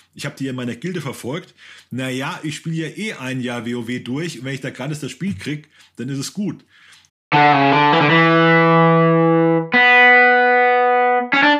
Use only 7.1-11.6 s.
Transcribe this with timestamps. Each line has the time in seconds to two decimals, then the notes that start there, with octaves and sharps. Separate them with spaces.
7.33 D3
7.53 C#3
7.72 D3
7.93 E3
8.01 D3
8.10 E3
9.74 B3
11.34 C#4
11.43 D4